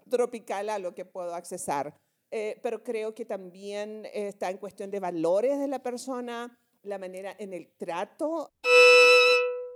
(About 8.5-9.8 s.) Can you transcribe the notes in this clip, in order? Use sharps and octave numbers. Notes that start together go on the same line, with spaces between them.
B4 E6